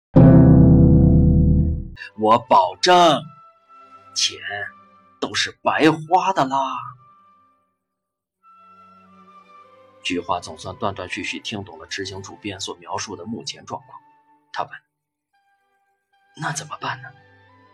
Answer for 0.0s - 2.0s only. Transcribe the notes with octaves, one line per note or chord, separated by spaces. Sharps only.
D#1 C3 E3 C4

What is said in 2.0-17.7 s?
我保证，钱。”都是白花的啦！菊花总算断断续续听懂了执行主编所描述的目前状况。他问：“那怎么办呢？